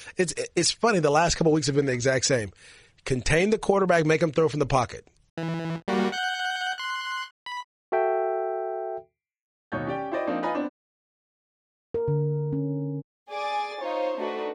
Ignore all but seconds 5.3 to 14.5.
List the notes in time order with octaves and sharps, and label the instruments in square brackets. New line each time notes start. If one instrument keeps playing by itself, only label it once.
[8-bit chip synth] E3
G3 A#3 F#4
F#5 F#6 G6
C6 F#6
B5
[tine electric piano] F#4 A4 E5 G5
[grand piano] D1 D#2 B2 D#4 C#5 G6
C#4 G4 D5 G5
E4 F#4 C5 D5 D#5 G5
F3 A#3 C4 D4 D#4
D#4 F4 B4 D#5 G#5 A#5
B3 C4 D4
[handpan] A#4
D3
C#4
[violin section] G#4 D5 G#5 D6 A6
D#4 F4 C5 C#5
A3 D4 D#4 F#4 A4 B4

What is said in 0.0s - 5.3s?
it's, it's funny, the last couple weeks have been the exact same. Contain the quarterback, make him throw from the pocket.